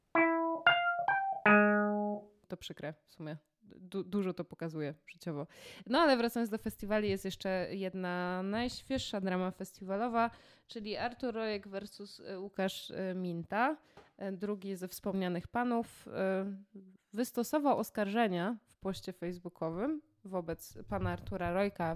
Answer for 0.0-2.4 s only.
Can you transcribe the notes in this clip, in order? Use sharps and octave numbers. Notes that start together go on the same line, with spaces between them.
E4
F5
G5
G#3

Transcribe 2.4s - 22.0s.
to przykre w sumie du dużo to pokazuje życiowo. No ale wracając do festiwali, jest jeszcze jedna najświeższa drama festiwalowa, czyli Artur Rojek versus e, Łukasz e, Minta. E, drugi ze wspomnianych panów wystosował oskarżenia w poście facebookowym wobec pana Artura Rojka, a